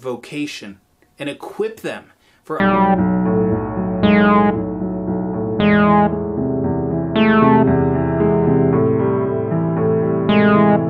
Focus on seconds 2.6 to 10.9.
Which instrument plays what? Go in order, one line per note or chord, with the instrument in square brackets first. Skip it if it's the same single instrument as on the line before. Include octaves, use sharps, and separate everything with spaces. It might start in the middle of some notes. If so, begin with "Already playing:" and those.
Already playing: [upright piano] B1 [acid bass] G3
[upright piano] F#3
B1
A2
B1
F#3
[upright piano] B1 [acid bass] G#3
[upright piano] A2
B1
F#3
B1
A2
[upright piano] E2 [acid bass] G#3
[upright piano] E3
G#3
C3
E2
E3
[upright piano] G#3 [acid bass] A3
[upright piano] C3
E2
E3
G#3
C3
A2
G3
A2
E3
A2
G3
[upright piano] A2 [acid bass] G#3
[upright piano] E3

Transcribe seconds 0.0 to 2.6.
vocation and equip them for